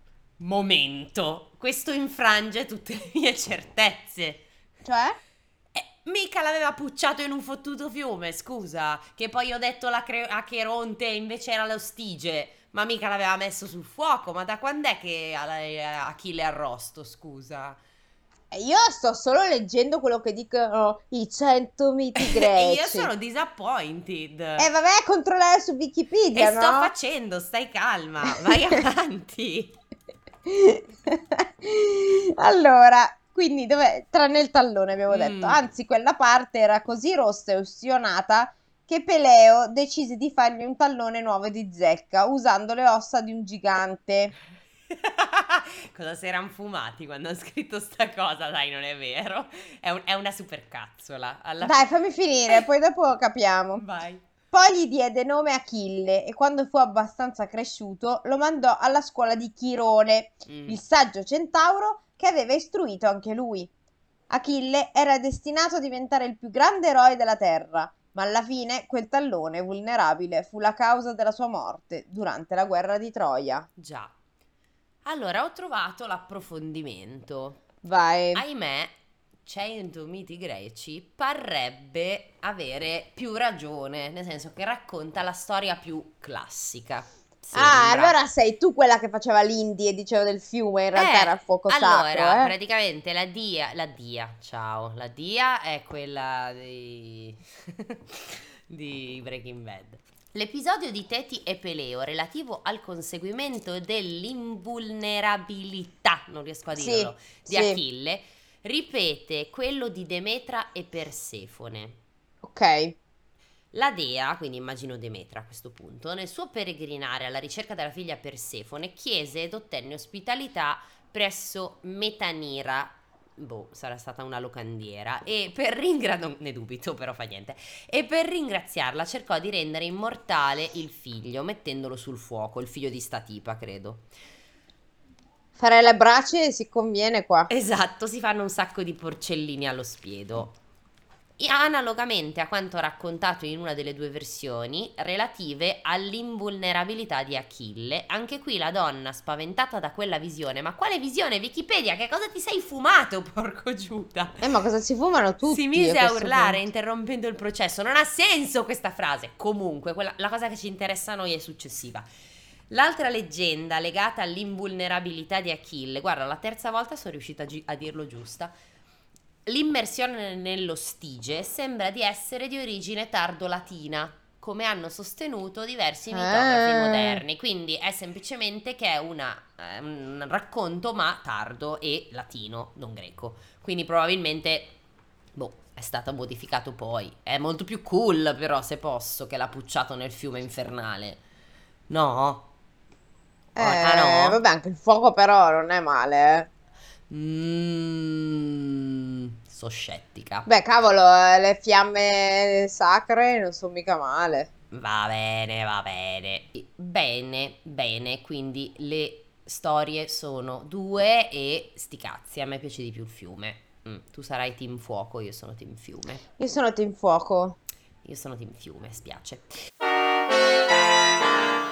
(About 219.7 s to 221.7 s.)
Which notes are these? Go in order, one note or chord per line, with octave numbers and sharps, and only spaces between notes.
D4 D#4 F#4 A#4
A3 C4 F#4
F3 A3 B5
D3 E3 G#3 A#3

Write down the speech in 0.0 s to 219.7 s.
Momento. Questo infrange tutte le mie certezze. Cioè? Eh, mica l'aveva pucciato in un fottuto fiume, scusa. Che poi ho detto la cre- a Cheronte invece era lo stige. Ma mica l'aveva messo sul fuoco. Ma da quando è che Achille arrosto, scusa? E Io sto solo leggendo quello che dicono i 100 miti greci. Io sono disappointed. Eh vabbè, controllare su Wikipedia, E sto no? facendo, stai calma, vai avanti. allora, quindi dov'è? Tranne il tallone abbiamo Mm. detto. Anzi, quella parte era così rossa e ustionata che Peleo decise di fargli un tallone nuovo di zecca usando le ossa di un gigante. Cosa si erano fumati quando ho scritto sta cosa? Dai, non è vero. È, un- è una supercazzola. Alla Dai, fammi finire, poi dopo capiamo. Vai. Poi gli diede nome Achille e quando fu abbastanza cresciuto lo mandò alla scuola di Chirone, Mm. il saggio centauro che aveva istruito anche lui. Achille era destinato a diventare il più grande eroe della terra, ma alla fine quel tallone vulnerabile fu la causa della sua morte durante la guerra di Troia. Già. Allora, ho trovato l'approfondimento. Vai. Ahimè, 100 miti greci parrebbe avere più ragione, nel senso che racconta la storia più classica. ah, Sembra. allora sei tu quella che faceva l'indie e diceva del fiume, in realtà Eh, era il fuoco allora, sacro, eh? praticamente la dia, la dia, ciao, la dia è quella di, di Breaking Bad. L'episodio di Teti e Peleo relativo al conseguimento dell'invulnerabilità, non riesco a Sì, dirlo, di sì. Achille, ripete quello di Demetra e Persefone. Ok. La dea, quindi immagino Demetra a questo punto, nel suo peregrinare alla ricerca della figlia Persefone, chiese ed ottenne ospitalità presso Metanira. Boh, sarà stata una locandiera. E per ringraziarla, ne dubito, però fa niente. E per ringraziarla cercò di rendere immortale il figlio, mettendolo sul fuoco, il figlio di Statipa, credo. Fare le brace si conviene qua. Esatto, si fanno un sacco di porcellini allo spiedo. Analogamente a quanto raccontato in una delle due versioni relative all'invulnerabilità di Achille, anche qui la donna spaventata da quella visione, ma quale visione Wikipedia? Che cosa ti sei fumato, porco Giuda? Eh, ma cosa si fumano tutti? si mise a questo urlare punto? interrompendo il processo. Non ha senso questa frase. Comunque, quella- la cosa che ci interessa a noi è successiva. L'altra leggenda legata all'invulnerabilità di Achille, guarda, la terza volta sono riuscita a, gi- a dirlo giusta. L'immersione nello stige sembra di essere di origine tardo-latina, come hanno sostenuto diversi mitografi Ah. moderni. Quindi è semplicemente che è una, eh, un racconto, ma tardo e latino, non greco. Quindi probabilmente, boh, è stato modificato poi. È molto più cool, però, se posso, che l'ha pucciato nel fiume infernale. No? Eh, ah no? vabbè, anche il fuoco però non è male, eh. Mmm, so scettica. Beh, cavolo, eh, le fiamme sacre non sono mica male. Va bene, va bene. Bene, bene, quindi le storie sono due e sti cazzi, a me piace di più il fiume. Mm, tu sarai team fuoco, io sono team fiume. Io sono team fuoco. Io sono team fiume, spiace.